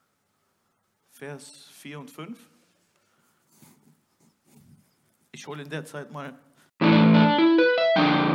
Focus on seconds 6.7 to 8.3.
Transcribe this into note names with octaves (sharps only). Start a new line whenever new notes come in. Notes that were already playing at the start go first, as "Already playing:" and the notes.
A2 E3 A3 D4 E4
D4
D4
E4
B4
E5
F2 D3 F3 D4 G5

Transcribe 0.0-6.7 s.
Vers 4 und 5. Ich hole in der Zeit mal